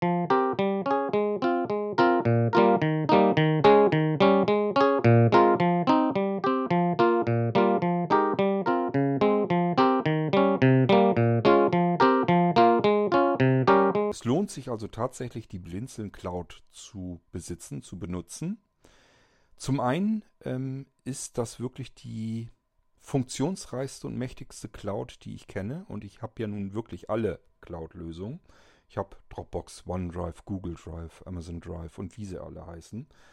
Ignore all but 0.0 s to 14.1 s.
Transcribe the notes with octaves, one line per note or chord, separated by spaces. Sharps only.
F3
C4 G4 A#4
G3
C#4 G#4
G#3
C4 F4
G#3
C4 F4 A#4
A#2
G3 A#3 F4 A#4
D#3
G3 A#3 D#4
D#3
G#3 C#4 G#4
D#3
G3 C#4
G#3
C#4 G#4
A#2
G#3 C4 F4 A#4
F3
C4 D#4
G3
C4 G4
F3
A#3 F4
A#2
G3 A#3 F4
F3
G#3 D#4 G4 A#4
G3
C4 F4 A#4
C#3
G#3 C4
F3
C4 G4 A#4
D#3
G3 C#4
C3
G3 A#3
A#2
G#3 C#4 F4
F3
C4 G4 A#4
F3
A#3 F4
G#3
C#4 F4
C3
G3 C#4 G4 A#4
G#3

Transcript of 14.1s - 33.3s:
Es lohnt sich also tatsächlich, die Blinzeln Cloud zu besitzen, zu benutzen. Zum einen ähm, ist das wirklich die funktionsreichste und mächtigste Cloud, die ich kenne. Und ich habe ja nun wirklich alle Cloud-Lösungen. Ich habe Dropbox, OneDrive, Google Drive, Amazon Drive und wie sie alle heißen.